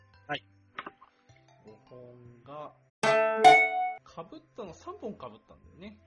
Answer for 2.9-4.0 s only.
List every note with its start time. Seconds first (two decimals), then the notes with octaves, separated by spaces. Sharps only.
3.03 A3
3.44 F#5